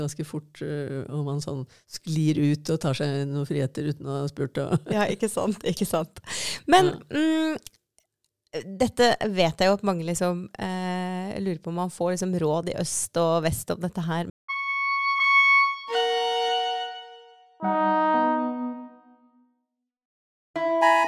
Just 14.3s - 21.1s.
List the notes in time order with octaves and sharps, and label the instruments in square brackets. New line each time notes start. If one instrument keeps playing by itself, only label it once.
[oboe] C#6
C#6
[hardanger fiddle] A#4 F#5
[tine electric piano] G3 F#5 [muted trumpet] D#4
[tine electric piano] B3
[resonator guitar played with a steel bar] E4
[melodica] G#5 A#5 B5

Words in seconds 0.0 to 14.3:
ganske fort uh, om man sånn sklir ut og tar seg noen friheter uten å ha spurt. Og Ja, ikke sant. Ikke sant. Men mm, dette vet jeg jo at mange liksom eh, lurer på om man får liksom råd i øst og vest om dette her.